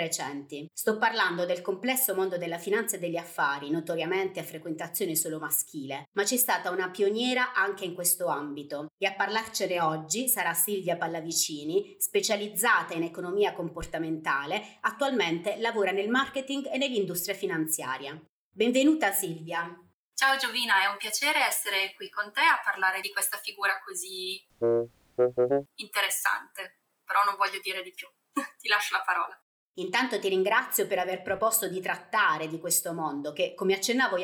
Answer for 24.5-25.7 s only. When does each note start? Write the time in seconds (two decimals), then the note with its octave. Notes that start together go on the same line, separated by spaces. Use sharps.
24.62 A#2
25.19 B2
25.38 B2
25.50 C#3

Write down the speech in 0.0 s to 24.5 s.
recenti. Sto parlando del complesso mondo della finanza e degli affari, notoriamente a frequentazione solo maschile, ma c'è stata una pioniera anche in questo ambito e a parlarcene oggi sarà Silvia Pallavicini, specializzata in economia comportamentale, attualmente lavora nel marketing e nell'industria finanziaria. Benvenuta Silvia. Ciao Giovina, è un piacere essere qui con te a parlare di questa figura così